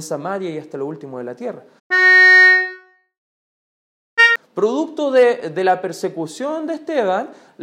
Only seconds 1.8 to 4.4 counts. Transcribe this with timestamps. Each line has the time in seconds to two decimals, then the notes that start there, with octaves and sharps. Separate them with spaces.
1.92 F#4
4.18 A#4